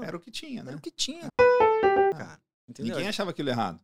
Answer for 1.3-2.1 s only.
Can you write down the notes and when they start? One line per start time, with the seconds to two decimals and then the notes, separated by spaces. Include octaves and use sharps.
1.39 B4
1.60 A4
1.83 G4
1.96 G4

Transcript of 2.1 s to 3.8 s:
cara. Entendeu? Ninguém achava aquilo errado.